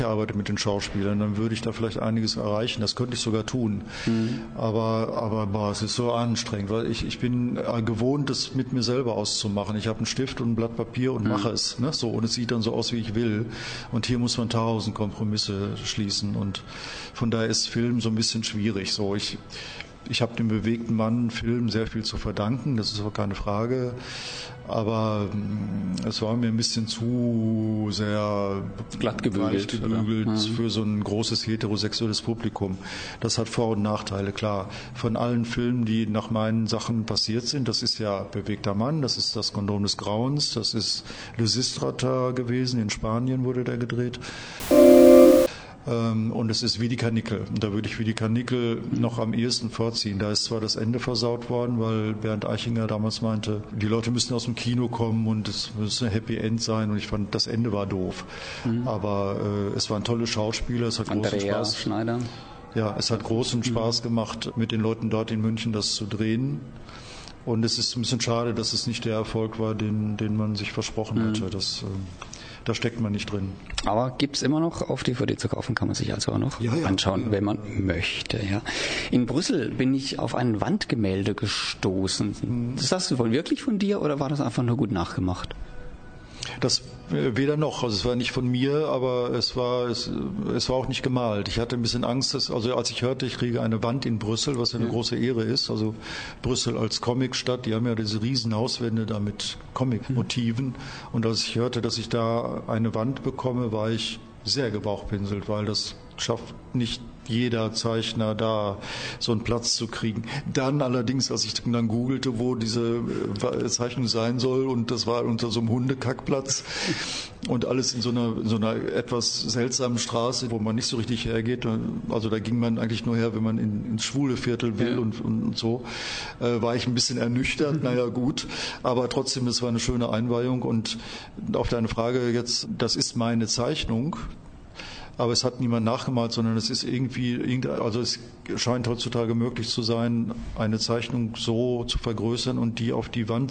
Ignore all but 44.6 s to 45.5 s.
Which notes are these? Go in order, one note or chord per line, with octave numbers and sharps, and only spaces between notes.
C4 D4 D#4 F4 C5 D5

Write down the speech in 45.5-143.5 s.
Ähm, und es ist wie die Karnickel. Und da würde ich wie die Karnickel noch am ehesten vorziehen. Da ist zwar das Ende versaut worden, weil Bernd Eichinger damals meinte, die Leute müssen aus dem Kino kommen und es müsste ein Happy End sein. Und ich fand, das Ende war doof. Mhm. Aber äh, es waren tolle Schauspieler, es hat Andrea großen Spaß. Schneider. Ja, es hat großen Spaß gemacht, mit den Leuten dort in München das zu drehen. Und es ist ein bisschen schade, dass es nicht der Erfolg war, den, den man sich versprochen mhm. hatte. Das, äh, da steckt man nicht drin. Aber gibt's immer noch auf DVD zu kaufen, kann man sich also auch noch ja, ja, anschauen, ja. wenn man möchte. Ja. In Brüssel bin ich auf ein Wandgemälde gestoßen. Mhm. Ist das wohl wirklich von dir oder war das einfach nur gut nachgemacht? Das äh, weder noch. Also es war nicht von mir, aber es war es, es war auch nicht gemalt. Ich hatte ein bisschen Angst, dass, also als ich hörte, ich kriege eine Wand in Brüssel, was ja eine ja. große Ehre ist. Also Brüssel als Comicstadt, die haben ja diese riesen Hauswände da mit Comicmotiven. Und als ich hörte, dass ich da eine Wand bekomme, war ich sehr gebauchpinselt, weil das schafft nicht jeder Zeichner da so einen Platz zu kriegen. Dann allerdings, als ich dann googelte, wo diese äh, Zeichnung sein soll, und das war unter so einem Hundekackplatz und alles in so einer, in so einer etwas seltsamen Straße, wo man nicht so richtig hergeht. Also da ging man eigentlich nur her, wenn man in, ins schwule Viertel will ja. und, und, so. Äh, war ich ein bisschen ernüchtert, naja gut, aber trotzdem, das war eine schöne Einweihung und auf deine Frage jetzt, das ist meine Zeichnung, aber es hat niemand nachgemalt, sondern es ist irgendwie, also es scheint heutzutage möglich zu sein, eine Zeichnung so zu vergrößern und die auf die Wand